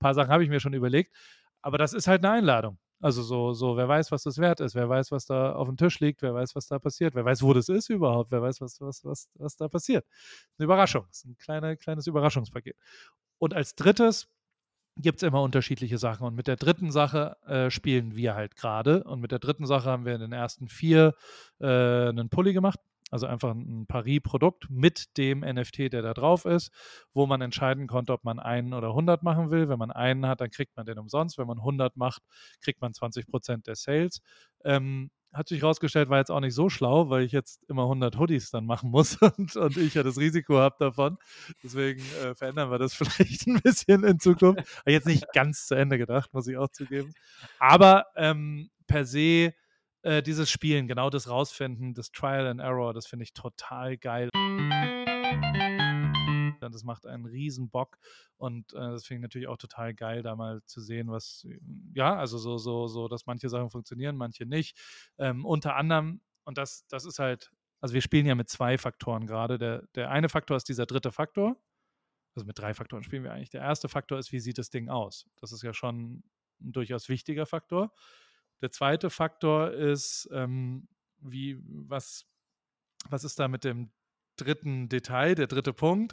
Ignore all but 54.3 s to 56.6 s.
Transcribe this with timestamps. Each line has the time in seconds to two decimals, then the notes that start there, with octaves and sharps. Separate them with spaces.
54.35 G3 B5
54.58 D3
54.71 G5
54.82 B3
55.07 B3 F5
55.24 G5
55.31 D2
55.43 F5
55.54 G3
55.60 G5
55.79 D3 G#5
56.03 D2
56.15 C6
56.28 D3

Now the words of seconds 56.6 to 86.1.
und das macht einen riesen Bock. Und äh, das finde ich natürlich auch total geil, da mal zu sehen, was, ja, also so, so, so, dass manche Sachen funktionieren, manche nicht. Ähm, unter anderem und das, das ist halt, also wir spielen ja mit zwei Faktoren gerade. Der, der eine Faktor ist dieser dritte Faktor. Also mit drei Faktoren spielen wir eigentlich. Der erste Faktor ist, wie sieht das Ding aus? Das ist ja schon ein durchaus wichtiger Faktor. Der zweite Faktor ist, ähm, wie, was, was ist da mit dem dritten Detail, der dritte Punkt?